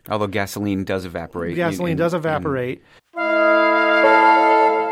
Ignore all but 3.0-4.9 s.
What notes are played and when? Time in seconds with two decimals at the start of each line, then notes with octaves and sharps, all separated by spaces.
3.16 A3 E4 D#5 F5
4.04 A4 C#5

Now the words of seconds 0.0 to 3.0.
Although gasoline does evaporate. Gasoline in- does evaporate,